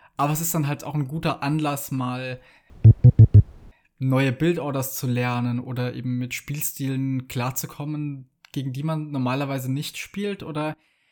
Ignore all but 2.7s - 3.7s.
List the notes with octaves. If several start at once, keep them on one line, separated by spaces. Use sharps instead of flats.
A2
B2
A2
G#2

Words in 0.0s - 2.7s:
Aber es ist dann halt auch ein guter Anlass, mal